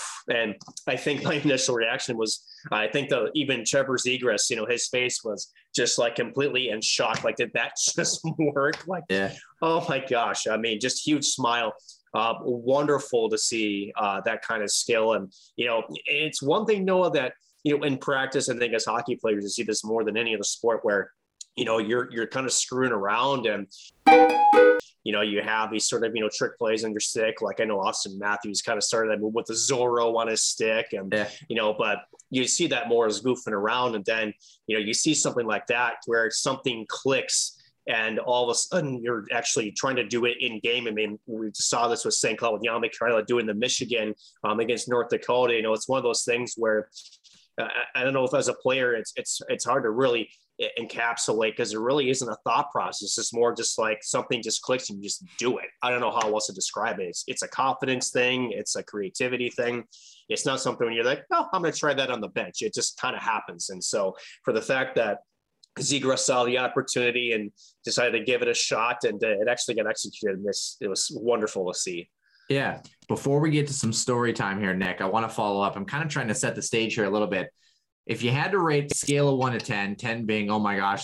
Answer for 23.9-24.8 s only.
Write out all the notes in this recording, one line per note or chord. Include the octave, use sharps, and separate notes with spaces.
D#4 B4 G5
G#5
D#4 G#4 B4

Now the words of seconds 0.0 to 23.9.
and I think my initial reaction was, I think that even Trevor Zegras, you know, his face was just like completely in shock. Like, did that just work? Like, yeah. oh my gosh! I mean, just huge smile. Uh, wonderful to see uh, that kind of skill, and you know, it's one thing, Noah, that you know, in practice, I think as hockey players, you see this more than any other sport where you know you're you're kind of screwing around and